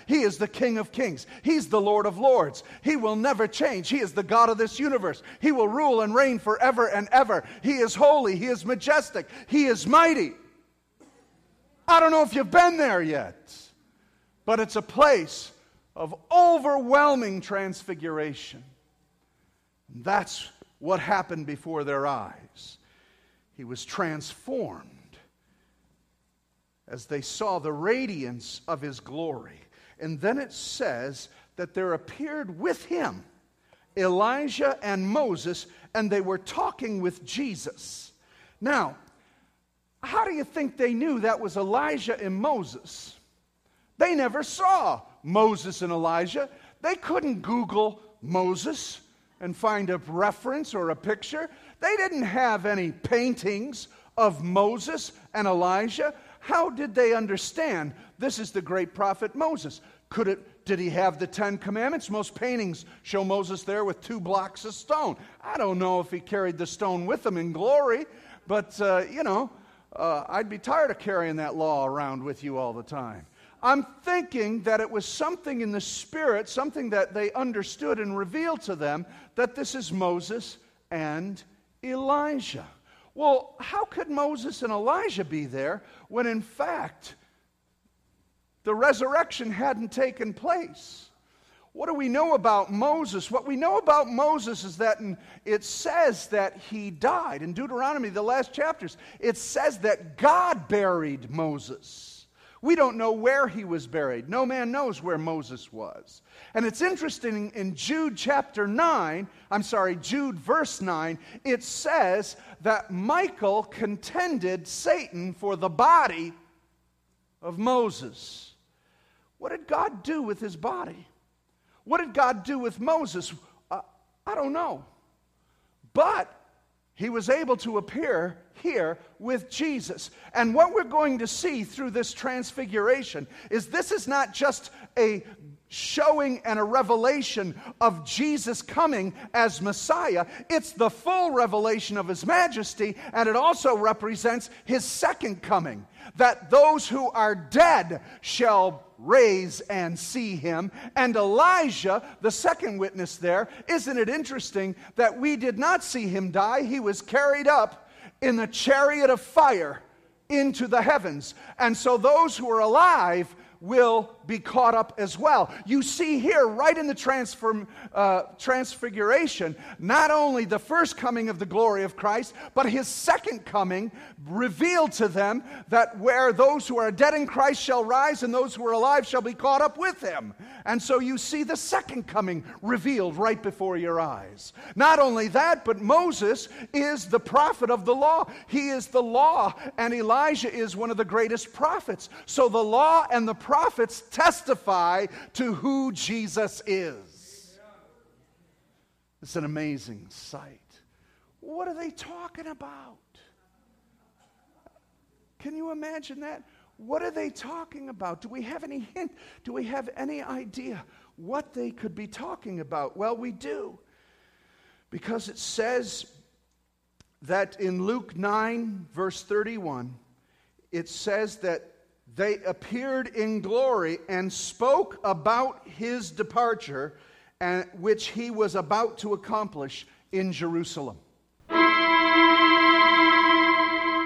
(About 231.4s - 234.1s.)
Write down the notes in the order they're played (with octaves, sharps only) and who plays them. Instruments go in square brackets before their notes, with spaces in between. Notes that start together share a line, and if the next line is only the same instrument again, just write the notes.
[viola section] E4 C6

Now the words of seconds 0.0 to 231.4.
He is the King of Kings, he's the Lord of Lords. He will never change. He is the God of this universe. He will rule and reign forever and ever. He is holy. He is majestic. He is mighty. I don't know if you've been there yet, but it's a place of overwhelming transfiguration. That's what happened before their eyes. He was transformed as they saw the radiance of his glory. And then it says that there appeared with him Elijah and Moses, and they were talking with Jesus. Now, how do you think they knew that was Elijah and Moses? They never saw Moses and Elijah. They couldn't Google Moses and find a reference or a picture. They didn't have any paintings of Moses and Elijah. How did they understand this is the great prophet Moses? Could it, did he have the Ten Commandments? Most paintings show Moses there with two blocks of stone. I don't know if he carried the stone with him in glory, but, uh, you know, uh, I'd be tired of carrying that law around with you all the time. I'm thinking that it was something in the Spirit, something that they understood and revealed to them, that this is Moses and Elijah. Well, how could Moses and Elijah be there when, in fact, the resurrection hadn't taken place. What do we know about Moses? What we know about Moses is that it says that he died. In Deuteronomy, the last chapters, it says that God buried Moses. We don't know where he was buried. No man knows where Moses was. And it's interesting in Jude chapter 9, I'm sorry, Jude verse 9, it says that Michael contended Satan for the body of Moses. What did God do with his body? What did God do with Moses? Uh, I don't know. But he was able to appear here with Jesus. And what we're going to see through this transfiguration is this is not just a showing and a revelation of Jesus coming as Messiah. It's the full revelation of His majesty, and it also represents His second coming. That those who are dead shall raise and see Him. And Elijah, the second witness there, isn't it interesting that we did not see him die? He was carried up in the chariot of fire into the heavens. And so those who are alive will be caught up as well. You see here, right in the transform, uh, transfiguration, not only the first coming of the glory of Christ, but his second coming revealed to them that where those who are dead in Christ shall rise and those who are alive shall be caught up with him. And so you see the second coming revealed right before your eyes. Not only that, but Moses is the prophet of the law. He is the law, and Elijah is one of the greatest prophets. So the law and the prophets testify to who Jesus is. It's an amazing sight. What are they talking about? Can you imagine that? What are they talking about? Do we have any hint? Do we have any idea what they could be talking about? Well, we do. Because it says that in Luke 9, verse 31, it says that they appeared in glory and spoke about his departure, and, which he was about to accomplish in Jerusalem.